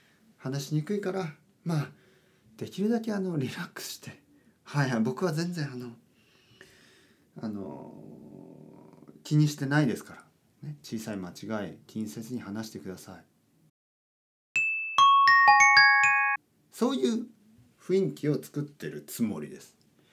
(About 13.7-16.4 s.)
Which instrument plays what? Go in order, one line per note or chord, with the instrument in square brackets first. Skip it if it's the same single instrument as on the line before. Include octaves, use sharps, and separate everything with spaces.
[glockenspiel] E7
C#6
A#6
G#5
C#7
G#6
D#7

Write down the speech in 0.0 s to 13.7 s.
話しにくいからまあできるだけあのリラックスしてはいはい僕は全然あのあの気にしてないですから、ね、小さい間違い気にせずに話してください。